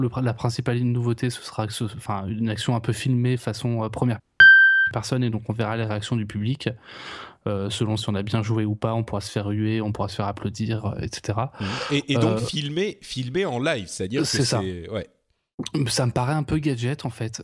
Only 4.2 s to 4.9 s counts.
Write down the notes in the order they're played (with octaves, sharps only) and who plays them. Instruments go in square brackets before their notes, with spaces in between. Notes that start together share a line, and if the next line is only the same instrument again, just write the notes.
[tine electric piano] G6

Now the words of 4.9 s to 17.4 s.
personne, et donc on verra les réactions du public. Euh, selon si on a bien joué ou pas, on pourra se faire huer, on pourra se faire applaudir, etc. Et, donc filmer, filmer en live, c'est-à-dire que c'est ça. Ouais. Ça me paraît un peu gadget en fait.